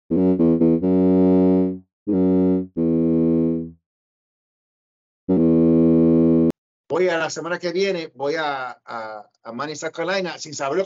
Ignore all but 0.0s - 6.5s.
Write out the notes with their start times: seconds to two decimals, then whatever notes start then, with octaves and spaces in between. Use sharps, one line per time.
0.10 E2
0.17 F#2
0.39 E2
0.60 E2
0.82 F#2
2.07 G#2
2.12 F#2
2.77 E2
5.28 F#2
5.37 E2